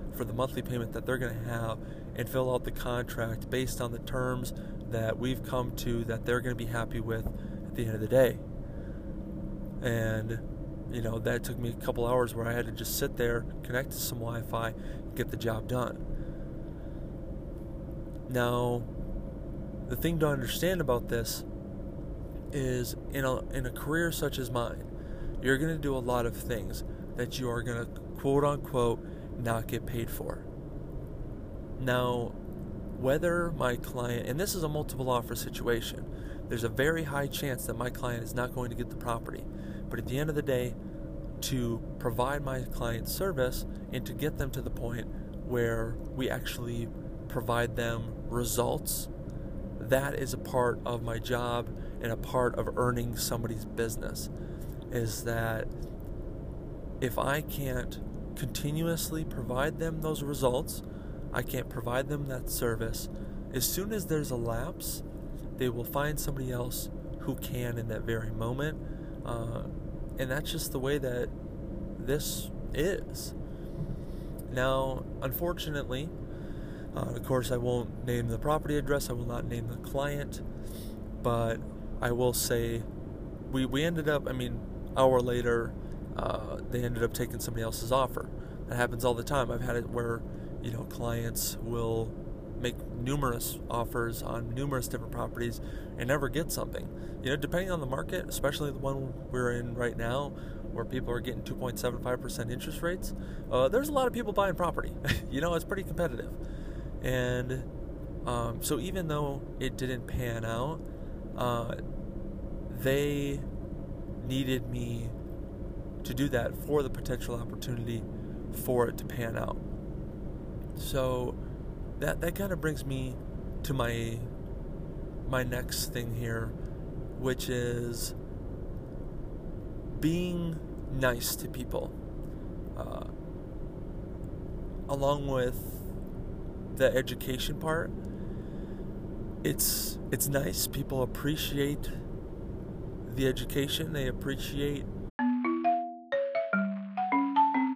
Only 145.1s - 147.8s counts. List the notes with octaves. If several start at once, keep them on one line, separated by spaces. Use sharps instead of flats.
B3
E4
F5
C#5
E5
G3
F#5
C#4
A5
C4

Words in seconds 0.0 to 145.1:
for the monthly payment that they're going to have and fill out the contract based on the terms that we've come to that they're going to be happy with at the end of the day. And you know, that took me a couple hours where I had to just sit there, connect to some Wi Fi, get the job done. Now, the thing to understand about this is in a, in a career such as mine, you're going to do a lot of things that you are going to quote unquote not get paid for. Now, whether my client, and this is a multiple offer situation, there's a very high chance that my client is not going to get the property. But at the end of the day, to provide my client service and to get them to the point where we actually provide them results, that is a part of my job and a part of earning somebody's business. Is that if I can't continuously provide them those results, I can't provide them that service, as soon as there's a lapse, they will find somebody else who can in that very moment. Uh, and that's just the way that this is. Now, unfortunately, uh, of course, I won't name the property address, I will not name the client, but I will say we, we ended up, I mean, hour later, uh, they ended up taking somebody else's offer. That happens all the time. I've had it where, you know, clients will make numerous offers on numerous different properties and never get something. You know, depending on the market, especially the one we're in right now, where people are getting 2.75% interest rates, uh, there's a lot of people buying property. you know, it's pretty competitive. And um, so even though it didn't pan out, uh, they needed me to do that for the potential opportunity for it to pan out. So that that kind of brings me to my my next thing here, which is being nice to people, uh, along with the education part. It's it's nice. People appreciate the education. They appreciate